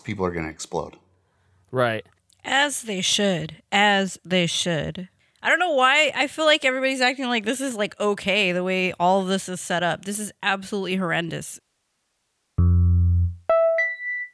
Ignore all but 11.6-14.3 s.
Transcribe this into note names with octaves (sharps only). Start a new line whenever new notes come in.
F2
E5
B6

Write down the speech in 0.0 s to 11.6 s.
People are going to explode. Right. As they should. As they should. I don't know why I feel like everybody's acting like this is like okay the way all of this is set up. This is absolutely horrendous.